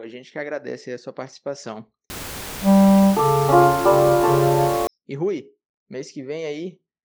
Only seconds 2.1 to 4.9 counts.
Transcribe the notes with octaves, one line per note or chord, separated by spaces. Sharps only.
G3
C#3 A4 D6
C#4 F4
C#3 G3 A4
C#3 G4 A4 C#5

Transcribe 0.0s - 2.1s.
A gente que agradece a sua participação.